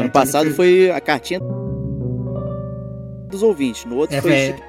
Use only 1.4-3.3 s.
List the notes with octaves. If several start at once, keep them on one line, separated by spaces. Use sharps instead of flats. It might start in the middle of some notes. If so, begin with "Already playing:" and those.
Already playing: B2 C#5
G3
C#2
C#2
B2
G3
C#5
C#2 D5
D5